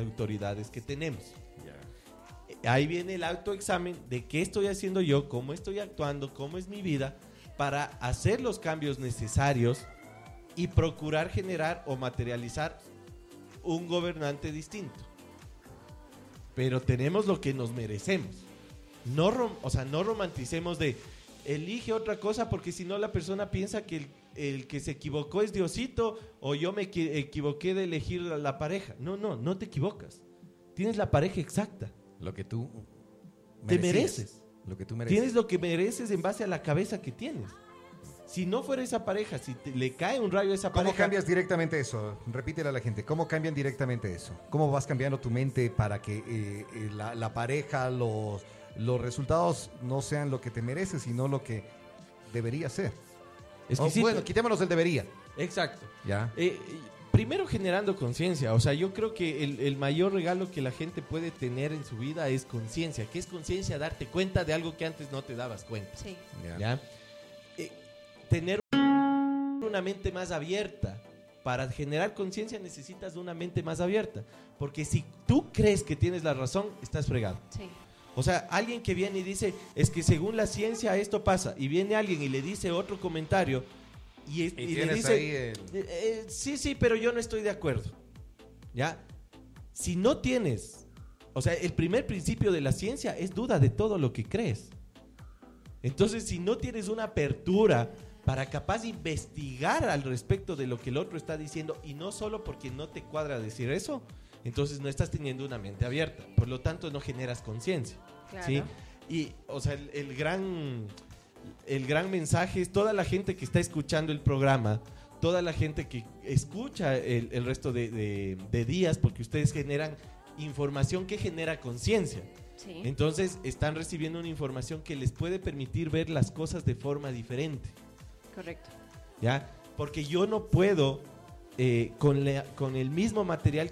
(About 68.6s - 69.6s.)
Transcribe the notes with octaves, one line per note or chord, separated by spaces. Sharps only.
C#4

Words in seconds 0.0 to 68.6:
autoridades que tenemos. Ahí viene el autoexamen de qué estoy haciendo yo, cómo estoy actuando, cómo es mi vida, para hacer los cambios necesarios y procurar generar o materializar un gobernante distinto. Pero tenemos lo que nos merecemos. No, rom- o sea, no romanticemos de elige otra cosa porque si no la persona piensa que el, que se equivocó es Diosito o yo me equi- equivoqué de elegir la, la pareja. No, no, no te equivocas. Tienes la pareja exacta. Lo que tú Te merecías. mereces. Lo que tú mereces. Tienes lo que mereces en base a la cabeza que tienes. Si no fuera esa pareja, si te- le cae un rayo a esa ¿Cómo pareja, cambias directamente eso? Repítele a la gente. ¿Cómo cambian directamente eso? ¿Cómo vas cambiando tu mente para que eh, eh, la, la pareja, los, los resultados no sean lo que te mereces, sino lo que debería ser? Es que O, sí, bueno, te- quitémonos el debería. Exacto. Ya. Eh, primero generando conciencia, o sea, yo creo que el, el mayor regalo que la gente puede tener en su vida es conciencia. ¿Qué es conciencia? Darte cuenta de algo que antes no te dabas cuenta. Sí. Eh, tener